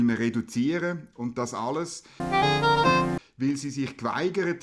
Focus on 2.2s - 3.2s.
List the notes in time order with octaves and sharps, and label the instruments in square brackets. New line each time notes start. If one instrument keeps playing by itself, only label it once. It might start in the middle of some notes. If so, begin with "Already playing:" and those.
Already playing: [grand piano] D3 F3 C4 F4
[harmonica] G4
[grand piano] D3 [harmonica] G#4
[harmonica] A#4
A#4
[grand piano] F3 C4 F4 [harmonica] C5